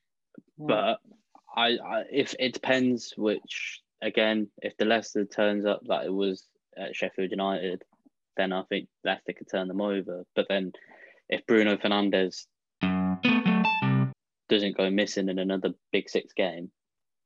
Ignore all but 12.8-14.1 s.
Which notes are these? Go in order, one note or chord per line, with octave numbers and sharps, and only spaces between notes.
F#2
A3 B3
F#3 A3
A5
C3 G3